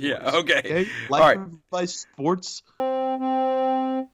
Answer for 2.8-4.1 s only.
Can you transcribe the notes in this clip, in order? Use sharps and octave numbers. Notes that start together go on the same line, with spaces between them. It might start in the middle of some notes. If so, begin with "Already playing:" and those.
Already playing: C4
C4